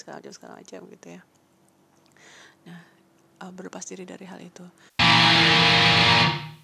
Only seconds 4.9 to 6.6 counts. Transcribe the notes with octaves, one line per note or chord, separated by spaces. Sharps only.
A#2 E3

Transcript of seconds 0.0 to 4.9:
Segala macam segala macam gitu ya. Nah uh, berlepas diri dari hal itu.